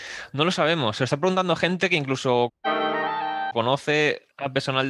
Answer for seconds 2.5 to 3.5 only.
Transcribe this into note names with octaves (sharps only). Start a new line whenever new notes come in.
G2 D#3 A3 G5
G5
A#5
G5
A5
G5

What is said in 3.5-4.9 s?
conoce a personal